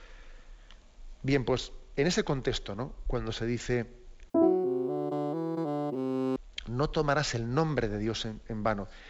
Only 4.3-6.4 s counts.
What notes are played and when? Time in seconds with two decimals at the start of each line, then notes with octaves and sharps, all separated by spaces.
4.34 E4
4.41 F#3 F#4
4.65 C3
4.88 D3
5.11 D3
5.34 E3
5.57 E3
5.65 D3
5.92 B2
5.96 C3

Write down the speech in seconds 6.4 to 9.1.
no tomarás el nombre de Dios en, en vano,